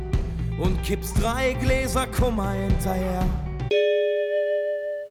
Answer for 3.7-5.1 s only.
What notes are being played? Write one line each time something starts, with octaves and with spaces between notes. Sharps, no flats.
G#4 D5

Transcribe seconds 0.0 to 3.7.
und kippst drei Gläser Kummer hinterher.